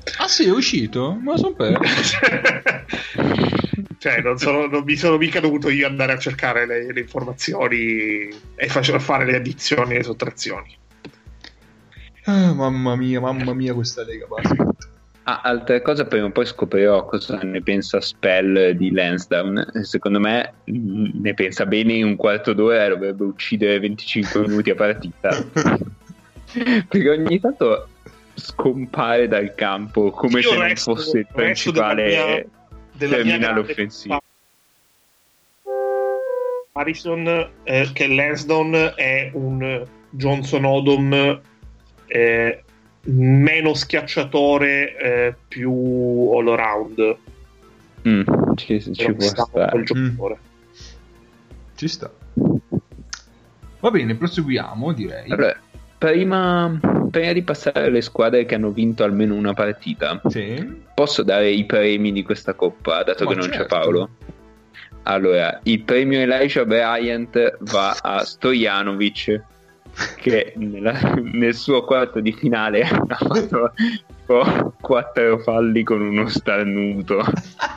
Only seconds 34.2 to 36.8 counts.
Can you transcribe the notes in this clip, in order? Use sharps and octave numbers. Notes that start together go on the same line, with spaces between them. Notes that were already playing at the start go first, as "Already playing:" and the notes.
G4 C5
B4